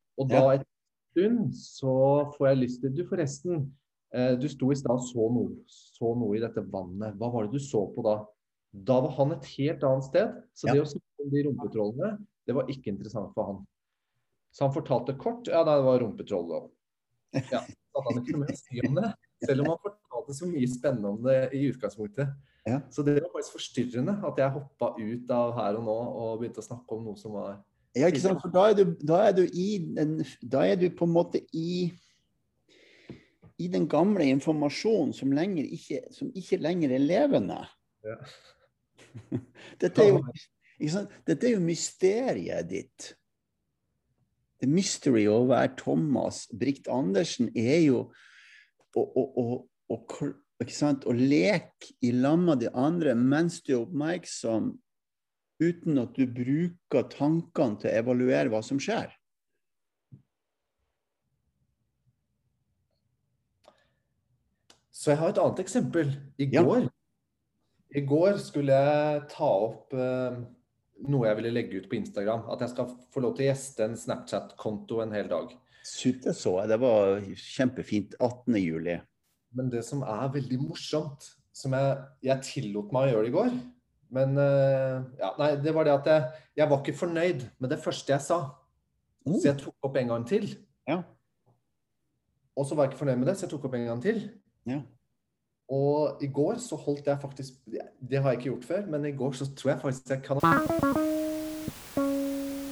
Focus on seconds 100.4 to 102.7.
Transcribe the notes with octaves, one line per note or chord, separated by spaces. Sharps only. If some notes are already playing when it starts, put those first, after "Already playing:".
E3
C#4
D#4
E4
C#4
D#4
C#4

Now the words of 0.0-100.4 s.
Og da etter stund så får jeg lyst til Du, forresten. Eh, du sto i stad og så noe, så noe i dette vannet. Hva var det du så på da? Da var han et helt annet sted. Så Ja. det å snakke om de rumpetrollene, det var ikke interessant for han. Så han fortalte kort. Ja, det var rumpetroll. da. Ja, så hadde han ikke noe mer å si om det. Selv om han fortalte så mye spennende om det i utgangspunktet. Ja. Så det var faktisk forstyrrende at jeg hoppa ut av her og nå og begynte å snakke om noe som var Ja, ikke sant? For da er du, da er du i den Da er du på en måte i i den gamle informasjonen som, lenger ikke, som ikke lenger er levende. Ja. Dette, er jo? Dette er jo mysteriet ditt. The mystery å være Thomas Brikt Andersen er jo å leke i lag med de andre mens du er oppmerksom, uten at du bruker tankene til å evaluere hva som skjer. Så jeg har et annet eksempel. I Ja. går, I går skulle jeg ta opp eh, noe jeg ville legge ut på Instagram. At jeg skal få lov til å gjeste en Snapchat-konto en hel dag. Sykt det så jeg. Det var kjempefint. 18. juli. Men det som er veldig morsomt, som jeg, jeg tillot meg å gjøre det i går Men eh, ja, nei, det var det at jeg, jeg var ikke fornøyd med det første jeg sa. Mm. Så jeg tok opp en gang til. ja. Og så var jeg ikke fornøyd med det, så jeg tok opp en gang til. Ja. Og i går så holdt jeg faktisk Det har jeg ikke gjort før, men i går så tror jeg faktisk jeg kan